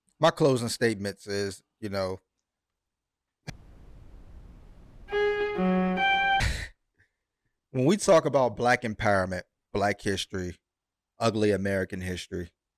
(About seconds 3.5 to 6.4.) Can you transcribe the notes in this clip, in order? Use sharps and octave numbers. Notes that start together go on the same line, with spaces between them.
G#4
F#3
G5